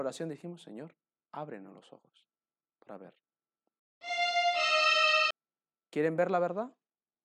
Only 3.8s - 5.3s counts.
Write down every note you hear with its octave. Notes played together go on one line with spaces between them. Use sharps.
F5
D#5 E6